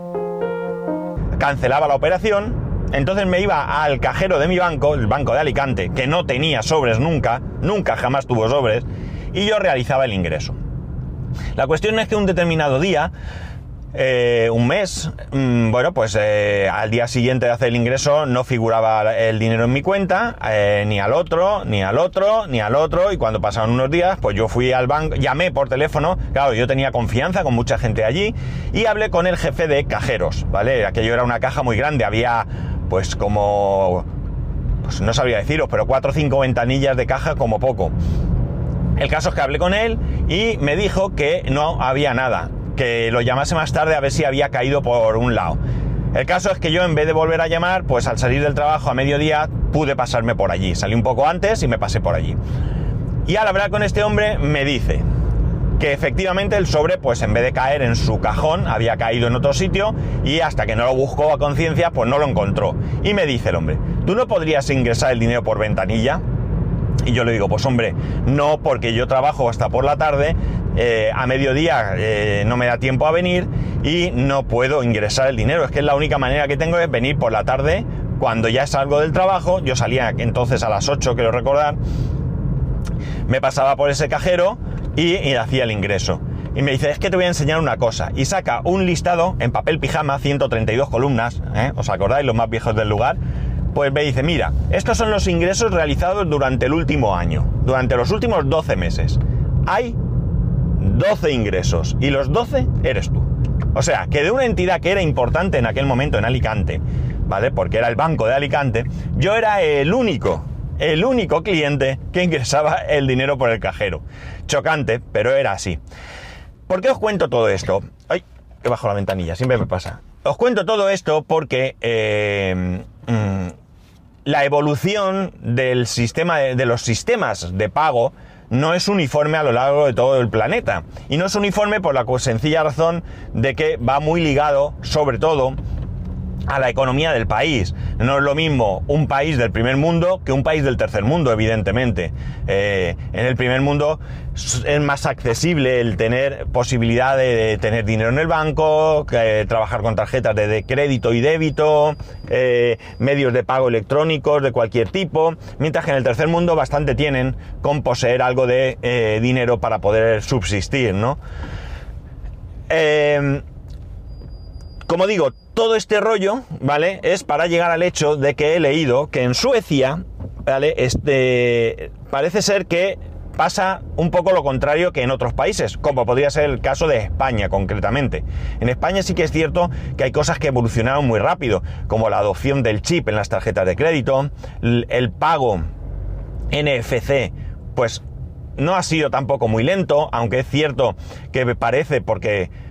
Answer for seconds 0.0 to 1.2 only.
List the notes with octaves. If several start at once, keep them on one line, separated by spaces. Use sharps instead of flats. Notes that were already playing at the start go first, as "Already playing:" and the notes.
Already playing: F3
G#4
A#4
A#4
D#4